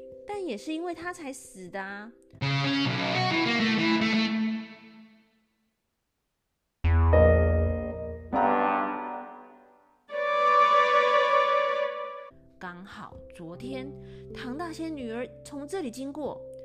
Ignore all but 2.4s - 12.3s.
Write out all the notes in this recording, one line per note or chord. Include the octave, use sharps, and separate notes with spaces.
C#3
C#4
B1
F#4
E3
A#3
A3
E3
A3
A3
E2
A#1 A#3 D#5
B1 G2 B3 D5 A#5
B4 C#5 D5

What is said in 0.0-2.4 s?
但也是因为他才死的啊。